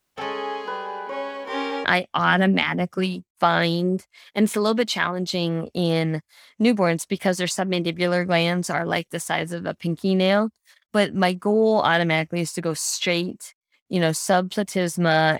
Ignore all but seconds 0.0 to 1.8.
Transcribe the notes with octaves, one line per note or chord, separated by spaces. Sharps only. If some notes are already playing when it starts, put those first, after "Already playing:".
G#3 C#4 G#4 A4 A5
G3 B4
C#4 C#5
C#4 G4 A#4 C6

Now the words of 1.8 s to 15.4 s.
I automatically find, and it's a little bit challenging in newborns because their submandibular glands are like the size of a pinky nail. But my goal automatically is to go straight, you know, subplatysma